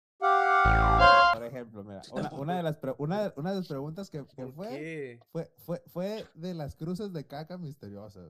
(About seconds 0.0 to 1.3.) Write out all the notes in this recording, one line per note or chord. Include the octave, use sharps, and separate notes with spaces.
G4 F5 F#5
A1
C5 C#5 F5 C6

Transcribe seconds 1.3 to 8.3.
Por ejemplo, mira, una, una de las una, una de las preguntas que, que ¿Por fue, fue, fue, fue de las cruces de caca misteriosas.